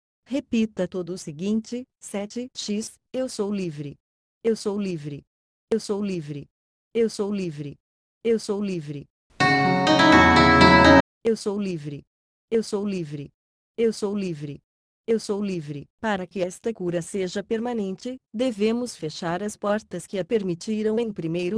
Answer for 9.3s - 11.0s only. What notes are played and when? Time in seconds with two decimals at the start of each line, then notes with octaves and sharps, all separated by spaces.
9.40 C#3 F#4
9.65 F#3
9.87 C#4 D#4
9.99 E4
10.12 E2 F#4
10.36 C#3 E4
10.61 F#3 E4
10.84 C#4 D#4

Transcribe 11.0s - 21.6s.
Eu sou livre. Eu sou livre. Eu sou livre. Eu sou livre. Para que esta cura seja permanente, devemos fechar as portas que a permitiram em primeiro